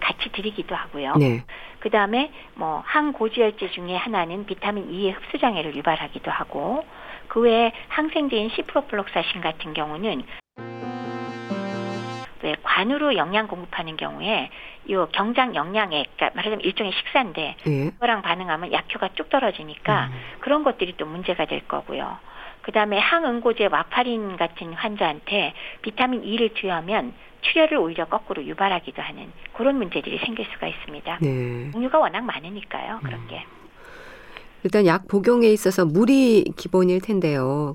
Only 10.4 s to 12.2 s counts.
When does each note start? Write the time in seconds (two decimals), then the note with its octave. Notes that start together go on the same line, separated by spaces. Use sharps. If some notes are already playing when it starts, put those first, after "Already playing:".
10.58 A#2 C4
10.82 B3
11.04 A#2
11.27 A#2
11.50 G3
11.72 A#2
11.95 A#2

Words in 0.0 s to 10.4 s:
같이 드리기도 하고요. 네. 그 다음에 뭐 항고지혈제 중에 하나는 비타민 E의 흡수 장애를 유발하기도 하고 그 외에 항생제인 시프로플록사신 같은 경우는